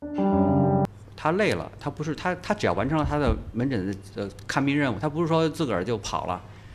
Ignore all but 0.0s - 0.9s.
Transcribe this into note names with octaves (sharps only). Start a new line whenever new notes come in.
D4
G3
F#2
C#3
G3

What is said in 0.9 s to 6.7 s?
他累了，他不是他，他只要完成了他的门诊的呃看病任务，他不是说自个儿就跑了。